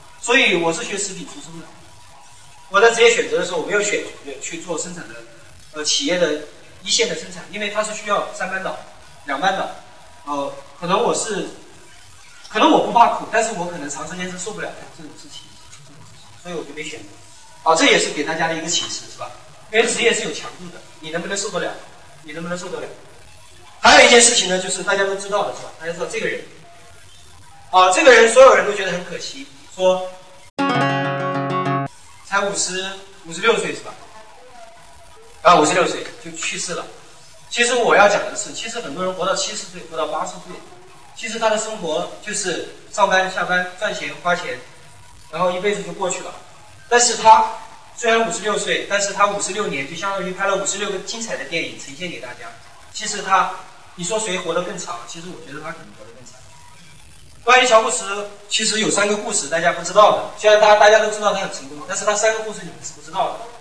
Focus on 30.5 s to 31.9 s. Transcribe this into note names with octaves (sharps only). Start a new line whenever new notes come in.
F#3 C#4
B3
C#3
C#4
F#3
C#3
F#3
C#3
F#3
C#3